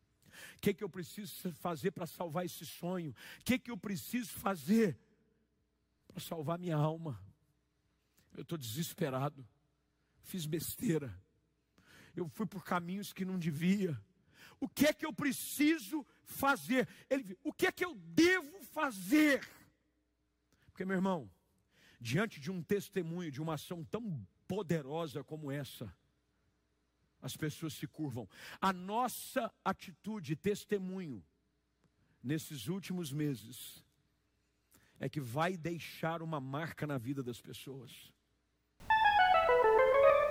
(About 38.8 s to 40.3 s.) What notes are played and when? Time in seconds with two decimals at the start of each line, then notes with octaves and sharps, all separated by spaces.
38.90 A5
39.05 G#5
39.19 F#5
39.34 E5
39.49 B4
39.64 A4
39.79 C5
39.94 C#5
40.03 D#5
40.10 D5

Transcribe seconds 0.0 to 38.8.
O que, que eu preciso fazer para salvar esse sonho? O que, que eu preciso fazer para salvar minha alma? Eu estou desesperado, fiz besteira, eu fui por caminhos que não devia. O que é que eu preciso fazer? Ele, o que é que eu devo fazer? Porque, meu irmão, diante de um testemunho, de uma ação tão poderosa como essa, as pessoas se curvam. A nossa atitude, testemunho, nesses últimos meses, é que vai deixar uma marca na vida das pessoas.